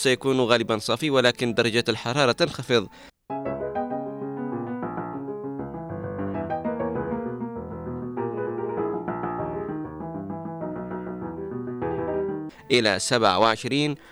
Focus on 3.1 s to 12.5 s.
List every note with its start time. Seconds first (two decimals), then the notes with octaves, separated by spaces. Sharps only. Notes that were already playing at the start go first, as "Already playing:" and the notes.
3.30 C#3 E5 G#5
3.45 C#2 C#5 E5
3.60 G#3 B4 D#5
3.75 B3 D#5 G5
3.90 C#3 D#5 G5
4.06 G#3
4.21 C#3
4.37 B3
4.52 A#2
4.67 B3
4.83 A#1
4.97 A#1
5.13 C#3
5.28 G#3
5.44 C#3
5.59 C#2
5.74 E3
5.89 G1
6.03 G1
6.18 G2
6.34 E2 E5 G#5
6.49 E2 D#5 G5
6.64 A#3 B4 D#5
6.80 E2 A#4 C#5
6.95 C#2 G#4 B4
7.11 A#3
7.25 B2
7.40 A#3
7.56 E1
7.71 E1
7.86 B2
8.02 B2
8.16 A#2 G4 A#4
8.32 G#3
8.37 G#4 B4
8.47 A#2
8.58 G4 A#4
8.63 G#3
8.69 A#4
8.77 A#1 E4 G#4
8.93 A#1
9.08 A#1
9.23 A#1
9.38 D#2 D#4 G4
9.54 G#3
9.69 D#3
9.84 D#2
10.00 E3
10.14 G2
10.30 E3
10.45 E3
10.61 B1 D#4
10.76 B1
10.91 B1
11.07 B1
11.22 E2
11.37 G3
11.51 B2
11.67 B2
11.82 E2 G#4
11.91 G4
11.98 E2 E4
12.07 D#4 G4
12.13 G3
12.28 D#3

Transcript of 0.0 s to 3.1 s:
سيكون غالبا صافي ولكن درجة الحرارة تنخفض